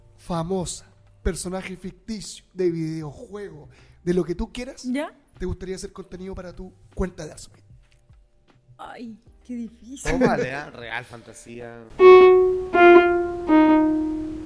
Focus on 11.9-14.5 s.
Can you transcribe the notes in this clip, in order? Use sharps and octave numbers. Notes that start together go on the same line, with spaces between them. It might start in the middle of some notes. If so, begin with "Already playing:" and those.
F#4
F4
D#4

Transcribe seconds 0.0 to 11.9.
famosa, personaje ficticio, de videojuego, de lo que tú quieras, ¿Ya? te gustaría hacer contenido para tu cuenta de Arsmate? Ay, qué difícil. Vale, ¿ah? Real, fantasía.